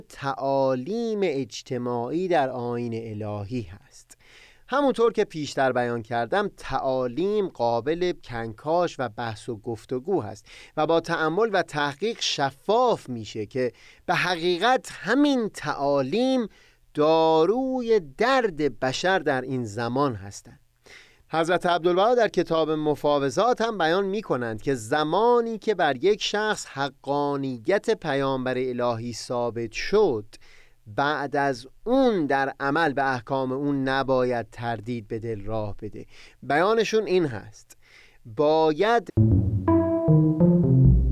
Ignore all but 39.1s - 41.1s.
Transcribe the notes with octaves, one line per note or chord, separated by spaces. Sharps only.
A2
F#2
E4
D#3
F3
C3
A#1